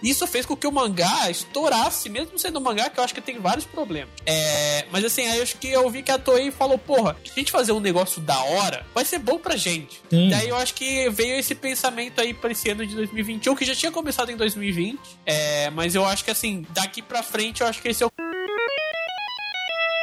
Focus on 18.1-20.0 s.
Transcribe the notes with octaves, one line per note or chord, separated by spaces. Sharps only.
E4
F#4
G#4
A#4
C#5
D#5
E5
F#5
G#5
B5
G#5
F#5
E5